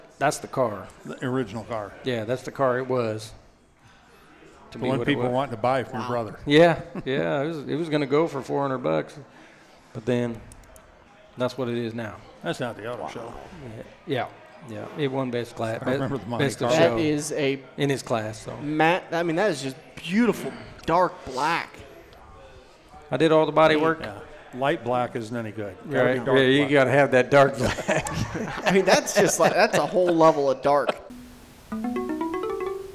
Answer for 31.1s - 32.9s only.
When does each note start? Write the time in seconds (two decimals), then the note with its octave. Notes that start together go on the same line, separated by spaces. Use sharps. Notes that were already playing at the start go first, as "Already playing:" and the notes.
Already playing: B3
31.72 A3
31.84 B3
31.96 F#4
32.09 D#4
32.21 E4
32.34 F#4
32.43 A4
32.50 G4
32.60 F#4
32.66 G4